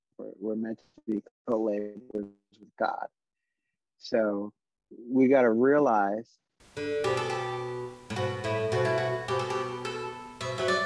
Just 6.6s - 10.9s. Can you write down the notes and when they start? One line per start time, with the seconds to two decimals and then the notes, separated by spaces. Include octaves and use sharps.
6.77 D3
7.04 B2 G4
7.17 A4
7.30 G4
8.10 A2
8.16 B2 F#4
8.44 A2 E4
8.72 B2 F#4
8.85 E4
8.98 F#4
9.28 B2 G4
9.39 A4
9.50 G4
9.85 A4
10.41 B2 E5
10.58 F#3 E5
10.68 D5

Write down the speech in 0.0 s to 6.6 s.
We're, we're meant to be co-laborers with God. So we got to realize